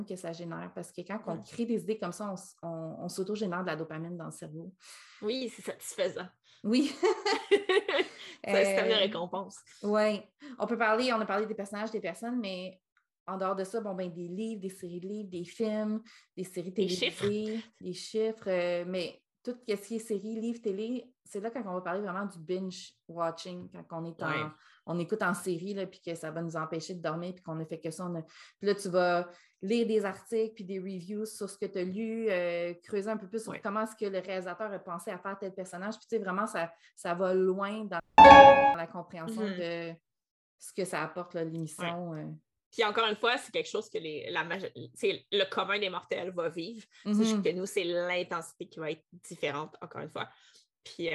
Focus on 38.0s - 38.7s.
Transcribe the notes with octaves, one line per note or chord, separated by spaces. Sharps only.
A5
C#5
G#5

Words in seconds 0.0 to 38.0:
que ça génère. Parce que quand on crée des idées comme ça, on, on, on s'auto-génère de la dopamine dans le cerveau. Oui, c'est satisfaisant. Oui. c'est Euh, récompense. Oui. On peut parler, on a parlé des personnages, des personnes, mais en dehors de ça, bon, ben, des livres, des séries de livres, des films, des séries Des télévisées, des chiffres, euh, mais tout ce qui est séries, livres, télé, c'est là quand on va parler vraiment du binge watching, quand on est en, Ouais. on écoute en série, là, puis que ça va nous empêcher de dormir, puis qu'on ne fait que ça. on a- Puis là, tu vas lire des articles, puis des reviews sur ce que tu as lu, euh, creuser un peu plus sur Ouais. comment est-ce que le réalisateur a pensé à faire tel personnage. Puis tu sais, vraiment, ça, ça va loin dans